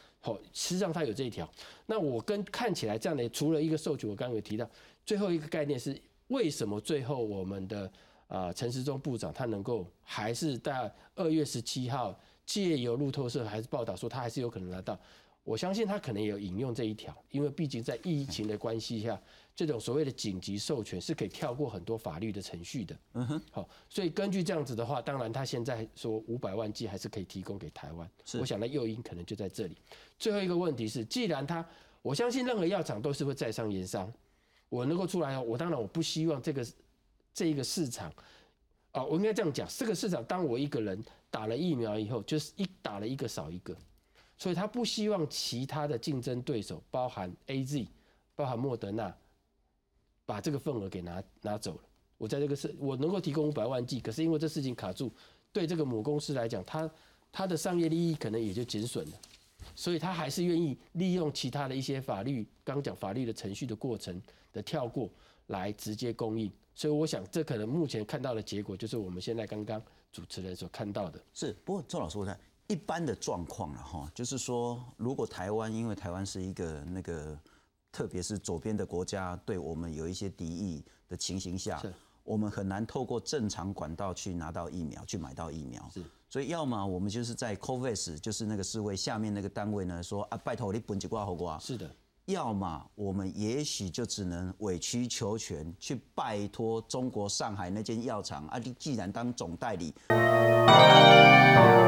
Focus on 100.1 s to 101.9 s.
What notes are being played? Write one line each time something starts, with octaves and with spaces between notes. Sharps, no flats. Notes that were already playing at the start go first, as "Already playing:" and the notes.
Already playing: A#2 A3 D#5
C3 D#3 G3 A#3 F#5
G5
F#5
F#5
D5
A#2 F#3 A3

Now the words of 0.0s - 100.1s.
好，实际上它有这一条。那我跟看起来这样的，除了一个授权，我刚刚有提到，最后一个概念是为什么最后我们的啊陈时中部长他能够还是在二月十七号借由路透社还是报道说他还是有可能拿到。我相信他可能也有引用这一条，因为毕竟在疫情的关系下，这种所谓的紧急授权是可以跳过很多法律的程序的。嗯哼，好，所以根据这样子的话，当然他现在说五百万剂还是可以提供给台湾。是，我想那诱因可能就在这里。最后一个问题是，既然他，我相信任何药厂都是会在商言商，我能够出来，我当然我不希望这个这一个市场，啊，我应该这样讲，这个市场当我一个人打了疫苗以后，就是一打了一个少一个。所以他不希望其他的竞争对手，包含 A Z，包含莫德纳，把这个份额给拿拿走了。我在这个事，我能够提供五百万剂，可是因为这事情卡住，对这个母公司来讲，它它的商业利益可能也就减损了，所以他还是愿意利用其他的一些法律，刚讲法律的程序的过程的跳过来直接供应。所以我想，这可能目前看到的结果，就是我们现在刚刚主持人所看到的。是，不过周老师，我看一般的状况了哈，就是说，如果台湾因为台湾是一个那个。特别是左边的国家对我们有一些敌意的情形下，我们很难透过正常管道去拿到疫苗，去买到疫苗。是，所以要么我们就是在 COVAX，就是那个世卫下面那个单位呢，说啊，拜托你本几挂好挂。是的。要么我们也许就只能委曲求全，去拜托中国上海那间药厂啊，你既然当总代理，